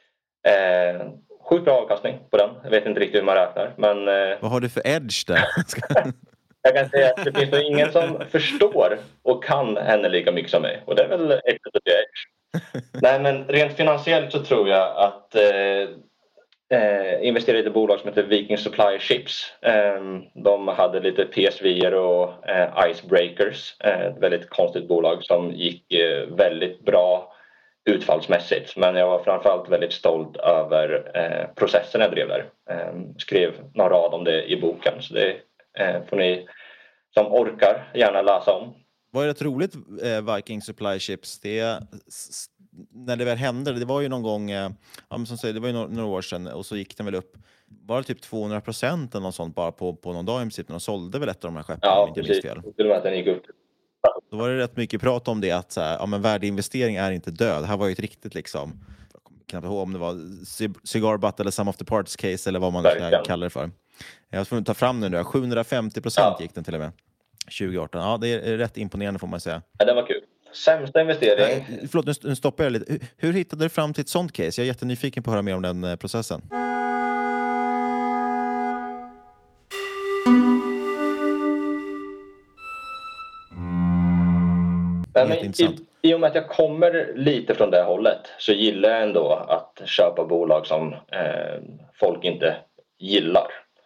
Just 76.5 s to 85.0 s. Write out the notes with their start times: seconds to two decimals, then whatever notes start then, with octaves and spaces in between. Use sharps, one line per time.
76.52 B3 G#4
79.71 G4
80.26 B3 D4
82.60 E6
83.54 F2